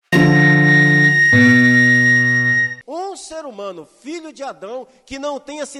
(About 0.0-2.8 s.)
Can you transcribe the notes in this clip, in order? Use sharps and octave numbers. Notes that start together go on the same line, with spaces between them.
D3 F3 A#6
B2